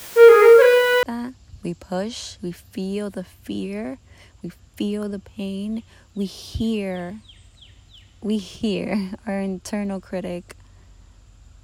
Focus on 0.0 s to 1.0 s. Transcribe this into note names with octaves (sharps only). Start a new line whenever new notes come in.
A#4
G#4
A#4
C#5
B4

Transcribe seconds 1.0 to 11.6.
that. We push. We feel the fear. We feel the pain. We hear. We hear our internal critic